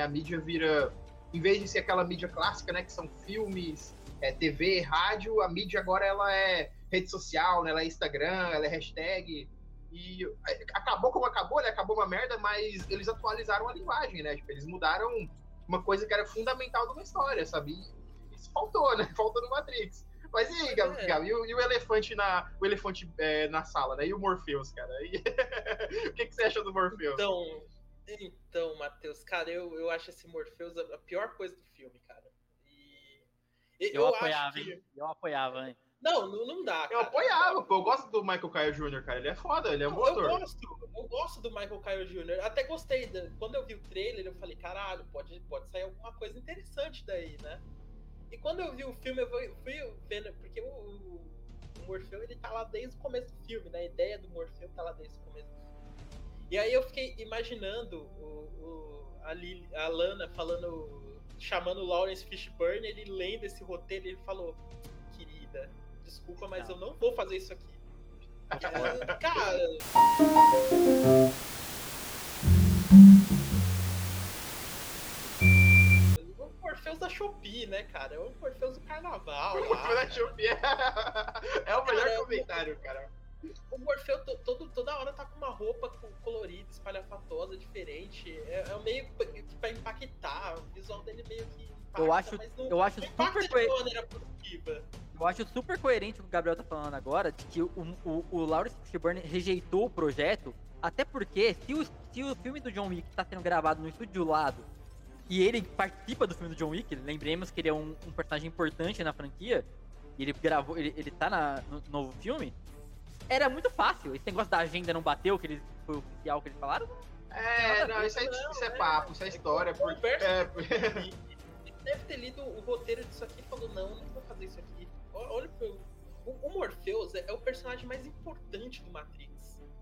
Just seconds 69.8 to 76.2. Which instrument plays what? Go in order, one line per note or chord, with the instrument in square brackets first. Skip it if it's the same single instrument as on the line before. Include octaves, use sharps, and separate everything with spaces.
[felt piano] A#5
D#4
A#5
C5
F4
C4
C3
[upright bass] C2 F2
F3 G3
D#2
C#2
F#2
[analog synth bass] F#2 [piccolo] D7